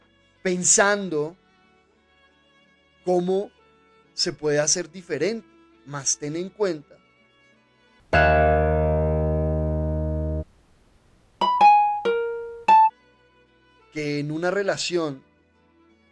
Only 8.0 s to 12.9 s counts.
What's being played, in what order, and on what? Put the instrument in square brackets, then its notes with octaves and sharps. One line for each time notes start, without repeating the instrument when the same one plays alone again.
[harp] D#2 F5 F#6 G#6 E7
[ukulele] B5
G#5
A#4
A5